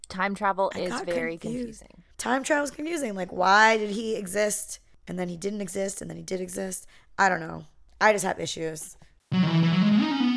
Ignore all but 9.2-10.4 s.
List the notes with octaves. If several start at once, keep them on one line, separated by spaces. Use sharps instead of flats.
F#3
D#3
E3
E3
F#3
G#3
G#3
D#4
C#4
B3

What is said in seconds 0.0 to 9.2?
Time travel I is got very confused. confusing. time travel is confusing. Like why did he exist? And then he didn't exist and then he did exist. I don't know. I just have issues.